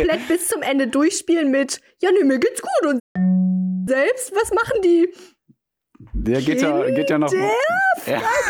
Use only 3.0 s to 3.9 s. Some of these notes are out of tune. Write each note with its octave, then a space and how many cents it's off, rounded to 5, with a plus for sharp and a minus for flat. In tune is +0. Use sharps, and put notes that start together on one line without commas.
F#3 +0